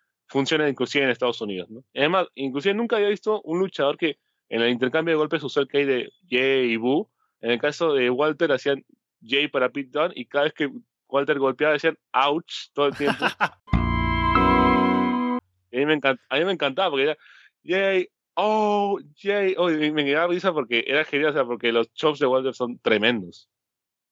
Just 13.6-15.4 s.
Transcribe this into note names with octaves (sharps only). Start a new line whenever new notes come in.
A#1 F2 E4 C6
F#2 B3 E6